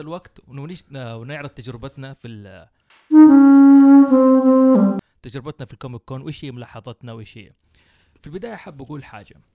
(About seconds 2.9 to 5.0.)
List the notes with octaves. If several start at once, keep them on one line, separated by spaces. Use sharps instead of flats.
D#4
C#4
C4
C4
G3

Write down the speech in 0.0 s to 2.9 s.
الوقت آه، ونعرض تجربتنا في